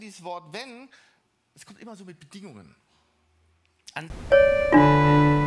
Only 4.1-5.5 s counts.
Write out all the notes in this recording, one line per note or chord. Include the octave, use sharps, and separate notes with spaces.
C#5 D5
D3 D4 F4 B4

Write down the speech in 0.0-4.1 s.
dieses Wort wenn, es kommt immer so mit Bedingungen. An